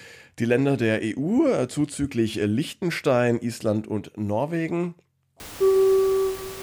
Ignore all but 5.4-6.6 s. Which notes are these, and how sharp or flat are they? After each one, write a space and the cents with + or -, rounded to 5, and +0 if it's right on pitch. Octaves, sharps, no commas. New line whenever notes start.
G4 -35